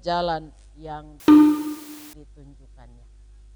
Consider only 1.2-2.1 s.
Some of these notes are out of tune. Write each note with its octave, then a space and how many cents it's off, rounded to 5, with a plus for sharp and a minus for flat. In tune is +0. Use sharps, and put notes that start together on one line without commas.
D4 +40